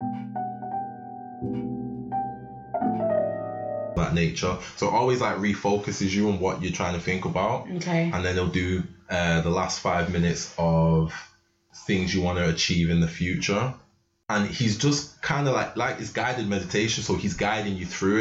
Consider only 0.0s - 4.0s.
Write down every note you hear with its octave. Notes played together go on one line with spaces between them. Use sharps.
B2 G#3 B3 G5
F#5
F#5
G5
C2 B2 G#3 B3
G5
F5
A2 F3 A3 F#5
E5
D#5
D5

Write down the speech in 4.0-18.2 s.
that nature. So it always like refocuses you on what you're trying to think about, Okay. and then he'll do uh, the last five minutes of things you want to achieve in the future. And he's just kind of like like it's guided meditation so he's guiding you through